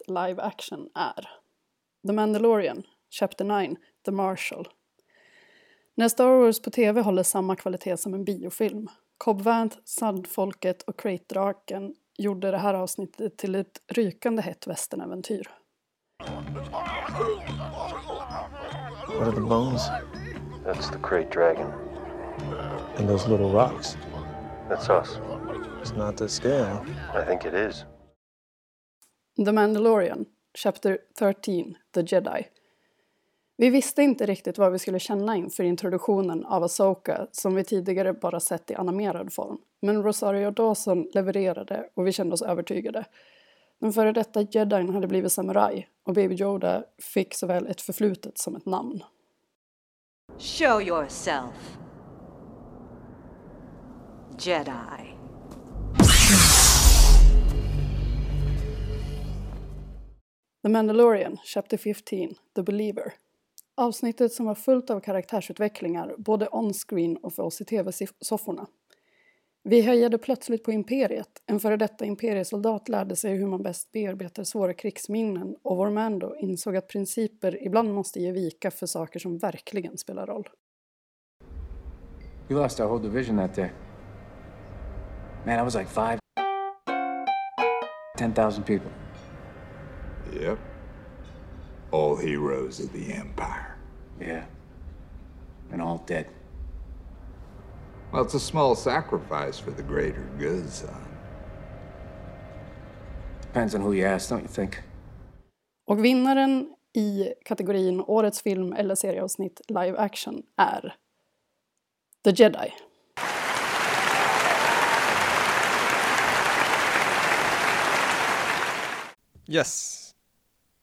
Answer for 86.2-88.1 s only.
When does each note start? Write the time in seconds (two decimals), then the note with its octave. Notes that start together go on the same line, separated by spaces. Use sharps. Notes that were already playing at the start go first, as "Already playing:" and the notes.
86.37 G4 G5
86.87 C#4 F4 C5 F#5
87.27 G5
87.58 A#4 F#5 G#5 B5
87.82 D#5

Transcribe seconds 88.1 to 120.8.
ten thousand people. Yep. All heroes of the Empire. Yeah. And all dead. Well, it's a small sacrifice for the greater good, son. Depends on who you ask, don't you think? Och vinnaren i kategorin Årets film eller serieavsnitt live action är The Jedi. Yes.